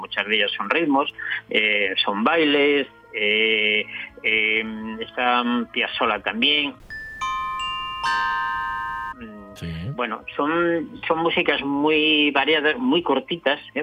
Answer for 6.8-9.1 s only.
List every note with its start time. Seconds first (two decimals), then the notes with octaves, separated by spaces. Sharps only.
6.90 A6
7.21 C6 D#6 D7
7.60 F7
8.04 A#5 C6 D#6 G6 A6 F#7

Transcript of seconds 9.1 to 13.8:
mm, Sí. Bueno, son, son músicas muy variadas, muy cortitas, ¿eh?